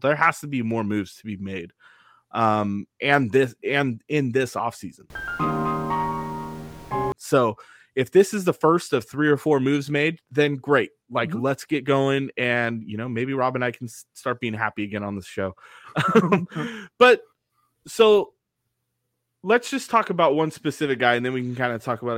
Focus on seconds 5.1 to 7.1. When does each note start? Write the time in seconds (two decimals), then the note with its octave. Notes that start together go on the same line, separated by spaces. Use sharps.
5.15 G6
5.28 F6
5.39 D#3 G3 A#3 C#4 C6 D#6
5.65 C6 D#6
5.90 A#5 C#6
6.91 C3 G3 C#4 G#5 C6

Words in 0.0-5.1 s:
There has to be more moves to be made, um, and this and in this offseason.